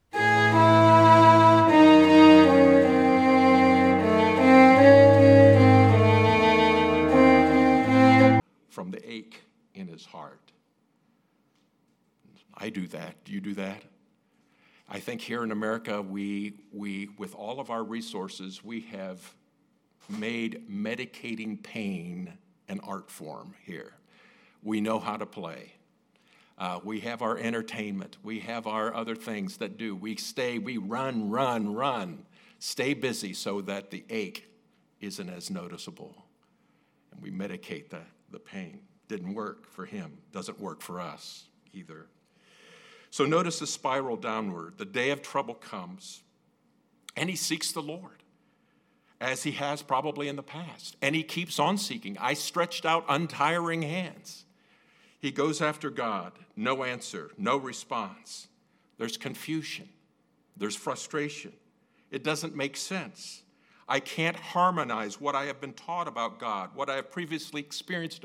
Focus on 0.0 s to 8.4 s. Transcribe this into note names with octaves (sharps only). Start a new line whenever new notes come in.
A2 E3 G#4
E4
F#2 D#3 D#4
D#4
C#4
C4
F#2 D#3
A3
C4
G#2 D#3 C#4
C#4
C4
A3
E2 D#3
C4
C4
A2 E3 C4